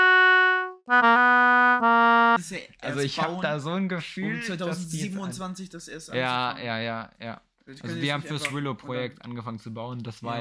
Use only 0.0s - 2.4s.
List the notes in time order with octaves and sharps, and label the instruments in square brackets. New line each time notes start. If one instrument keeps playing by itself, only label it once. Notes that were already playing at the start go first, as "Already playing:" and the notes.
Already playing: [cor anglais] F#4
B3
A#3
B3
A#3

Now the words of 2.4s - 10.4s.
es ja erst Also ich habe da so ein Gefühl, um dass die jetzt 2027 das erst Ja, ja, ja, ja. Die Also wir haben fürs Willow-Projekt angefangen zu bauen. Das war